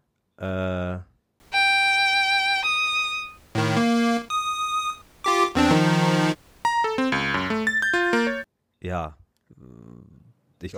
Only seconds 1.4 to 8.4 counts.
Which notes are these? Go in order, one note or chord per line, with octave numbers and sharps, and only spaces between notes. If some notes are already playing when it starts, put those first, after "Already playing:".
G5
D#6
A2 D#3
A#3
D#6
F4 G4 D6
E2 C4 D4
D#3 F3 D#4
A#5
A4
C4
C#2
F#2
A3
A6
G6
F4
A#3
C#5